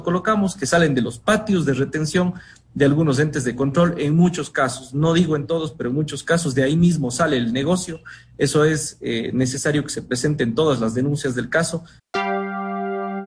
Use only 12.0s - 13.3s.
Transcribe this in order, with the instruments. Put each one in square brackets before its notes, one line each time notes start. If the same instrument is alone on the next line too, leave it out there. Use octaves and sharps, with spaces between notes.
[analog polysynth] G3 G4 F5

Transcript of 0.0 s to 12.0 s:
colocamos, que salen de los patios de retención de algunos entes de control, en muchos casos, no digo en todos, pero en muchos casos de ahí mismo sale el negocio, eso es eh, necesario que se presenten todas las denuncias del caso,